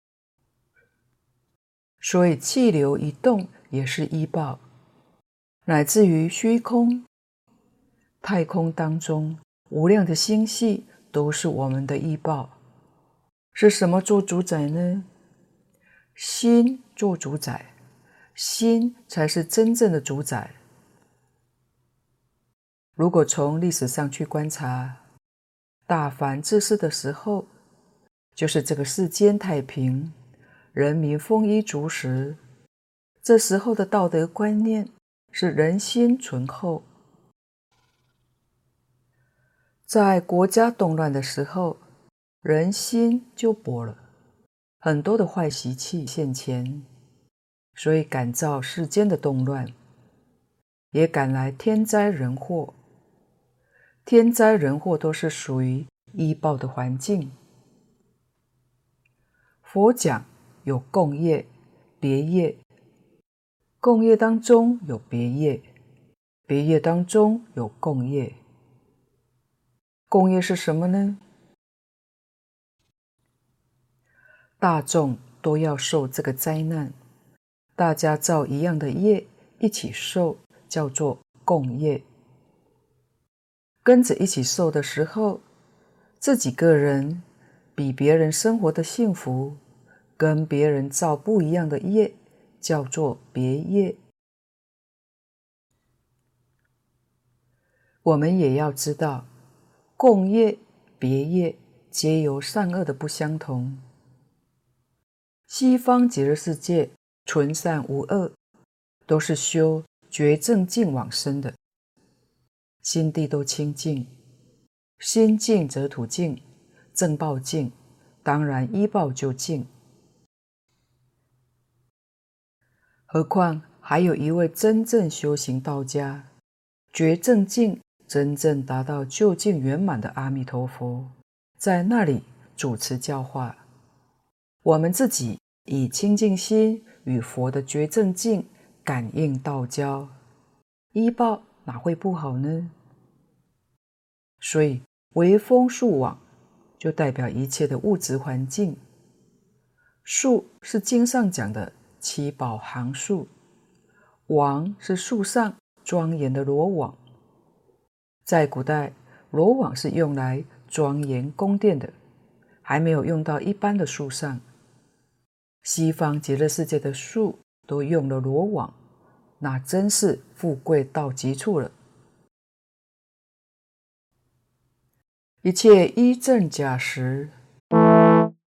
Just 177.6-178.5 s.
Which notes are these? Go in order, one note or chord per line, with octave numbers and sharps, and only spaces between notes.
E3 A3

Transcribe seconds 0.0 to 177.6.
所以气流一动也是依报，乃至于虚空、太空当中无量的星系。都是我们的依报，是什么做主宰呢？心做主宰，心才是真正的主宰。如果从历史上去观察，大凡治世的时候，就是这个世间太平，人民丰衣足食，这时候的道德观念是人心淳厚。在国家动乱的时候，人心就薄了，很多的坏习气现前，所以感召世间的动乱，也感来天灾人祸。天灾人祸都是属于依报的环境。佛讲有共业、别业，共业当中有别业，别业当中有共业。共业是什么呢？大众都要受这个灾难，大家造一样的业，一起受，叫做共业。跟着一起受的时候，自己个人比别人生活的幸福，跟别人造不一样的业，叫做别业。我们也要知道。共业、别业皆由善恶的不相同。西方极乐世界纯善无恶，都是修觉正净往生的，心地都清净，心净则土净，正报净，当然依报就净。何况还有一位真正修行道家，觉正净。真正达到究竟圆满的阿弥陀佛，在那里主持教化。我们自己以清净心与佛的觉正境感应道交，依报哪会不好呢？所以微风树网就代表一切的物质环境。树是经上讲的七宝行树，网是树上庄严的罗网。在古代，罗网是用来庄严宫殿的，还没有用到一般的树上。西方极乐世界的树都用了罗网，那真是富贵到极处了。一切依正假实，